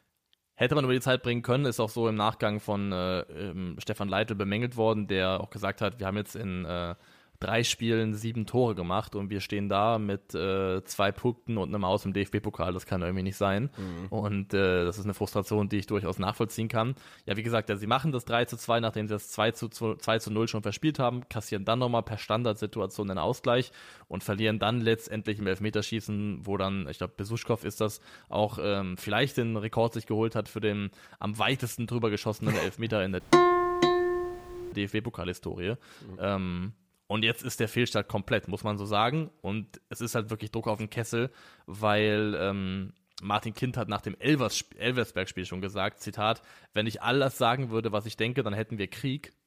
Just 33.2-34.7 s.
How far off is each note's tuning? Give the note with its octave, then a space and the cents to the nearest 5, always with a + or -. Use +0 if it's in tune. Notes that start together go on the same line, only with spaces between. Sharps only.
F4 +25
F4 +30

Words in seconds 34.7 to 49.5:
DFB-Pokal-Historie. Mhm. Ähm, und jetzt ist der Fehlstart komplett, muss man so sagen. Und es ist halt wirklich Druck auf den Kessel, weil ähm, Martin Kind hat nach dem Elvers, Elversberg-Spiel schon gesagt, Zitat, wenn ich alles sagen würde, was ich denke, dann hätten wir Krieg.